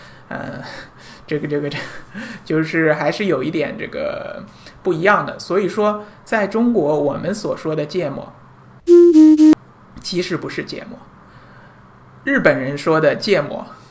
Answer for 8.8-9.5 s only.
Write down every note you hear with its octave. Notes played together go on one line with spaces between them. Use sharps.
F4
D#4
D#4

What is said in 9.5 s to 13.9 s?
其实不是芥末；日本人说的芥末，